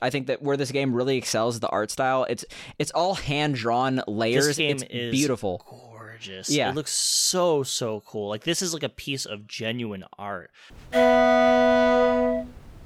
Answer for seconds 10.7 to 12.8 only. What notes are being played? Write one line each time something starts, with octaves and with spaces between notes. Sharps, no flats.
B3 E5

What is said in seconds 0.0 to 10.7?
I think that where this game really excels is the art style. It's it's all hand drawn layers. This game it's is beautiful. Gorgeous. Yeah. It looks so so cool. Like this is like a piece of genuine art.